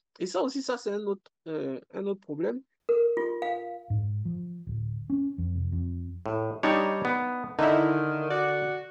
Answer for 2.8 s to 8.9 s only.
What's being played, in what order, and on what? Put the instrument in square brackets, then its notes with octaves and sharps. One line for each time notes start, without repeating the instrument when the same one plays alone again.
[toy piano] A#4
F4
F5
[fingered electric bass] G#2
F3
D1
C#4
F2
F1
F2
[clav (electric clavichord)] A2
[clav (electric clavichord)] G3 C#5 [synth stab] D4 D#4
[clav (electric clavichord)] B3
[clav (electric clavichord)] D3 [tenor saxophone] D#3 [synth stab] D#4 E4
[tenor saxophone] F#4 [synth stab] D5